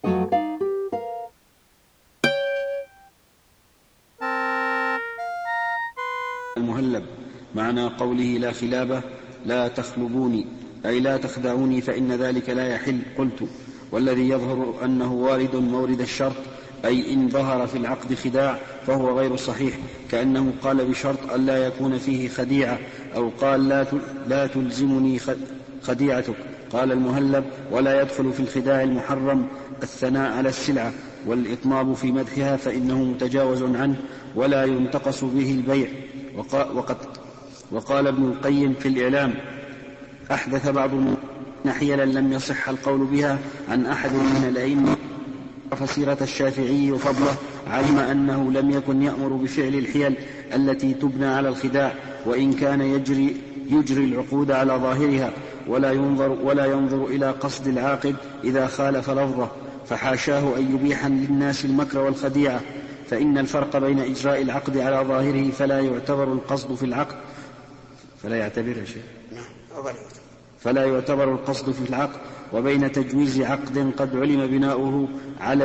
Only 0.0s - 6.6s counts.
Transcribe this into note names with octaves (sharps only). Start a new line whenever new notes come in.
F2 C#3 F#3 A3 D#5 F#5
D#4 D5 F5
G4
A#4 F5
C#5 G5
C4 A#4 A5
F5
A#5
B4 C6